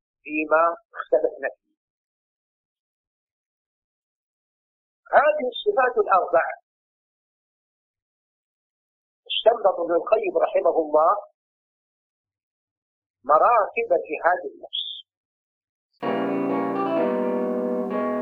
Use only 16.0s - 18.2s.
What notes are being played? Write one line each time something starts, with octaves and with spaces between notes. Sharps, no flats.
C#3 E3 G3 A#3 C#4
B3
A#3 C#4
G4
E4
A#2 G3 B3 D#4
B2 G#3